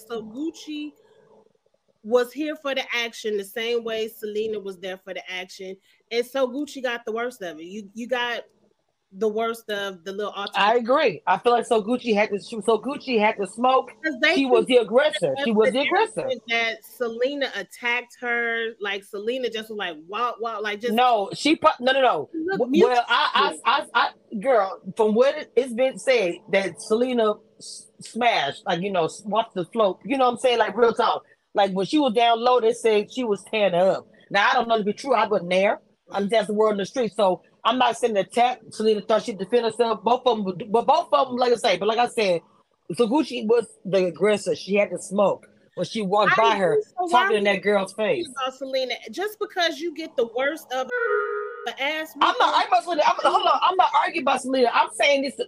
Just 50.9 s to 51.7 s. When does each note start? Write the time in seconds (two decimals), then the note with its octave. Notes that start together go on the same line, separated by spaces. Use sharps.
50.91 B4
50.98 A#4
51.06 G#4